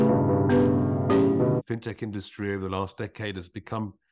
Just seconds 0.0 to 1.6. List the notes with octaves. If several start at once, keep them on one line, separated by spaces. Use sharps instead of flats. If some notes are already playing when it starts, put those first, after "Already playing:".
Already playing: A2 C#3 A3 C#4 G4 B4
G2 B2
G2
B3 D4 G4 B4
A2 C#3 F#3 C#4 G4 D5
C#3
B2 D3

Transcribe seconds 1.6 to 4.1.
fintech industry over the last decade has become